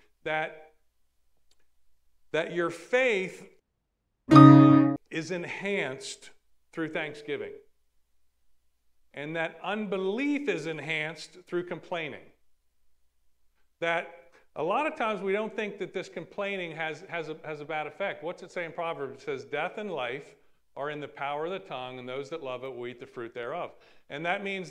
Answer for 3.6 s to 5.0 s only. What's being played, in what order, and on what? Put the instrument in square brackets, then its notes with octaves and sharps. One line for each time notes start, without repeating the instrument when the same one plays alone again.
[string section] C#3 [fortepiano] D#4 D#6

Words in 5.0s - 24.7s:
is enhanced through thanksgiving. And that unbelief is enhanced through complaining. That a lot of times we don't think that this complaining has, has, a, has a bad effect. What's it say in Proverbs? It says, Death and life are in the power of the tongue, and those that love it will eat the fruit thereof. And that means